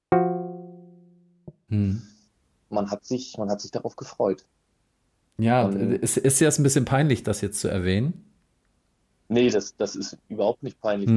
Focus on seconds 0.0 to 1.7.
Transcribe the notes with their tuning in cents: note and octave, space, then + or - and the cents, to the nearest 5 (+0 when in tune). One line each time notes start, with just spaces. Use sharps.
F3 +0 F#4 +0